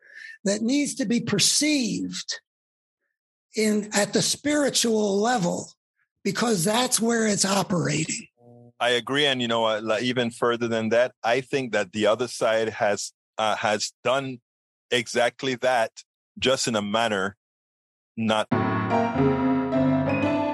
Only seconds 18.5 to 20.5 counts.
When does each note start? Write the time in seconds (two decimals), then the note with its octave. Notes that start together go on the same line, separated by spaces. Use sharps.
18.51 F#2 A2 F#3
18.90 A#3 A#4 E5 G5
19.14 F2 C#3
19.72 G1 C4 E5
20.06 G#1 C#4 D#7
20.22 D4 E4 A5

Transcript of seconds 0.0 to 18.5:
that needs to be perceived in at the spiritual level because that's where it's operating. I agree, and you know, uh, even further than that, I think that the other side has uh, has done exactly that, just in a manner not